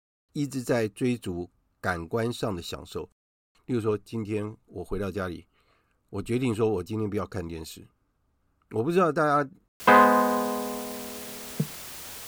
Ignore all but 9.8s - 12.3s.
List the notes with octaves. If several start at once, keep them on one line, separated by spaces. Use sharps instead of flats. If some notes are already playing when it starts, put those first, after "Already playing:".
G#3 B3 C5